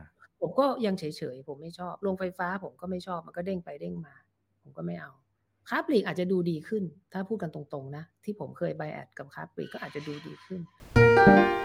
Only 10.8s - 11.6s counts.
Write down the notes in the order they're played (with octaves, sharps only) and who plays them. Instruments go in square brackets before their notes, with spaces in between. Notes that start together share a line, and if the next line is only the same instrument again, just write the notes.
[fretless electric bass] A#2 [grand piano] A#4
[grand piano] G4
[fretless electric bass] G3 A#3 D4
[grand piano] F4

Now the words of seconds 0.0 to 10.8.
ผมก็ยังเฉยๆผมไม่ชอบโรงไฟฟ้าผมก็ไม่ชอบมันก็เด้งไปเด้งมาผมก็ไม่เอา ค้าปลีกอาจจะดูดีขึ้น ถ้าพูดกันตรงๆนะ ที่ผมเคย bias กับค้าปลีกก็อาจจะดูดีขึ้น